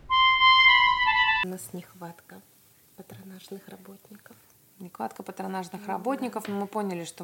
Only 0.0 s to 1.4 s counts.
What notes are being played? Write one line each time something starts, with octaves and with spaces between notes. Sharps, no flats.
C6
C6
B5
B5
A5
B5
A5